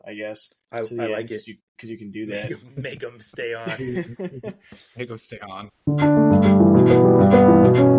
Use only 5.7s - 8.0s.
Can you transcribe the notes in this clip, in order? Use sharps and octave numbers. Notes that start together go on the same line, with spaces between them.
D3
D4
A3
G2
G3
E3
B2
B3
G3
G2
B3
E3
B2
C#4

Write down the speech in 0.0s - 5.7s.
I guess. I, I like it. Because you, you, can do that. Make, make them stay on. make them stay on.